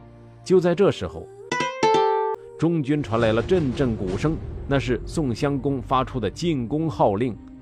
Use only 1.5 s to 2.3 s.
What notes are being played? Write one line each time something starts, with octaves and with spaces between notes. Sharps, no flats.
B4
C5
A4
G4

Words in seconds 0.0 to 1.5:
就在这时候。